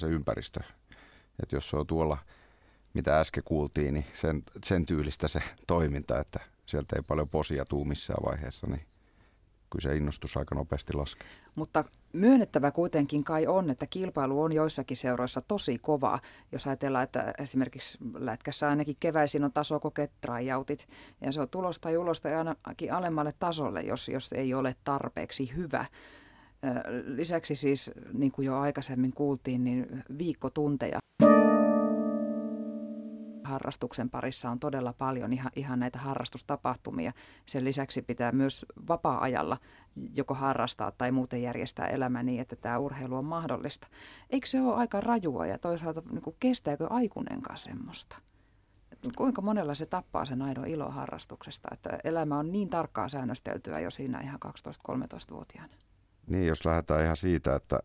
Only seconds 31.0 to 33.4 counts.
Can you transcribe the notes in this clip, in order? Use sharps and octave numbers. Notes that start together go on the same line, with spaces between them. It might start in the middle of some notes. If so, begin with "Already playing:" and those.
A3 A#3 D4 D5 D#5